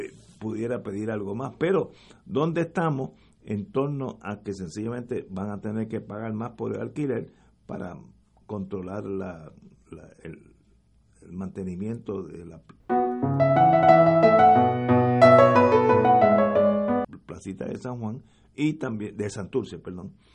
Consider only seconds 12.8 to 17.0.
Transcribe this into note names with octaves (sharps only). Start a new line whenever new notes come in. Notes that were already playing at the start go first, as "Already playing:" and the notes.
B3 F#4
C#3
E5
E3 F#5
E5
F#5
E3 E5
E5
A3 E5
F#5
B2
B2
B2 E5
C#5
B2 B4
A4
A2 B4
F#5
G#3 E5
C#5
G#3 D5
B3